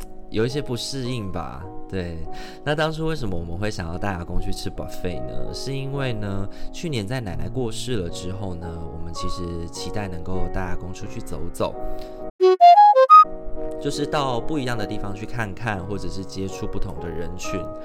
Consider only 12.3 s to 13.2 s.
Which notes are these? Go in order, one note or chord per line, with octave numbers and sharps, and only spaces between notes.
F#4
F5
G#5
C5
D#6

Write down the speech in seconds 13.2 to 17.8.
就是到不一样的地方去看看，或者是接触不同的人群，